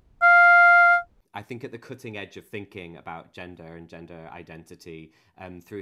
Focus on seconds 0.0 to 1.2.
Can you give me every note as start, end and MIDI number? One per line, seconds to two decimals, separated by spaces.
0.22 0.95 77